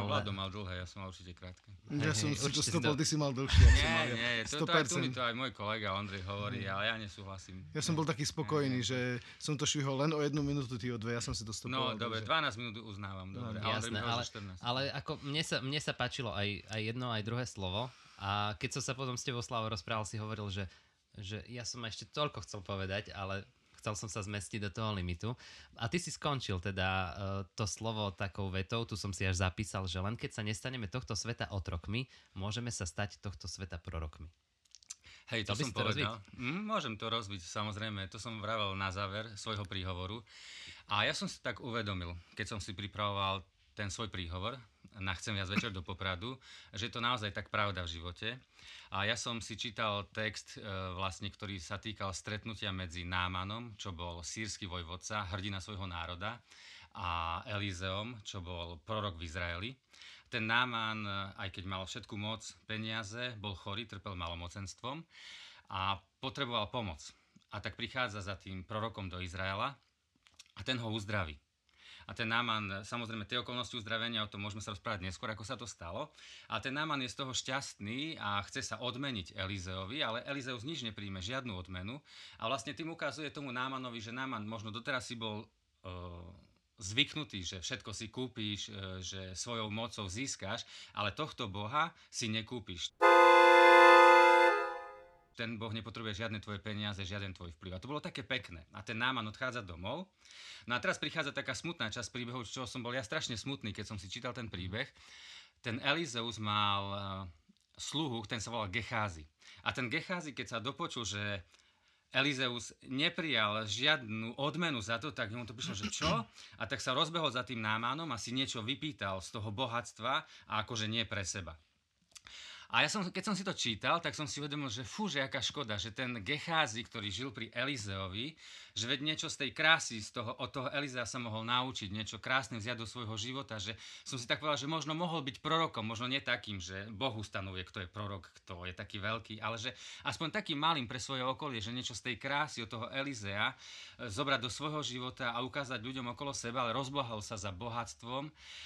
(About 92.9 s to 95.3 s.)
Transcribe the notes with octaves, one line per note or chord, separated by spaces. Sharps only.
F4 G#4 B4 C5 A5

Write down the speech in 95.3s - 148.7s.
Ten Boh nepotrebuje žiadne tvoje peniaze, žiaden tvoj vplyv. A to bolo také pekné. A ten Náman odchádza domov. No a teraz prichádza taká smutná časť príbehu, čo som bol ja strašne smutný, keď som si čítal ten príbeh. Ten Elizeus mal e, sluhu, ten sa volal Gecházy. A ten Gecházy, keď sa dopočul, že Elizeus neprijal žiadnu odmenu za to, tak mu to prišlo, že čo? A tak sa rozbehol za tým námanom a si niečo vypýtal z toho bohatstva a akože nie pre seba. A ja som, keď som si to čítal, tak som si uvedomil, že fú, že aká škoda, že ten Gecházy, ktorý žil pri Elizeovi, že veď niečo z tej krásy, z toho, od toho Elizea sa mohol naučiť, niečo krásne vziať do svojho života, že som si tak povedal, že možno mohol byť prorokom, možno nie takým, že Boh ustanovuje, kto je prorok, kto je taký veľký, ale že aspoň takým malým pre svoje okolie, že niečo z tej krásy od toho Elizea e, zobrať do svojho života a ukázať ľuďom okolo seba, ale rozbohol sa za bohatstvom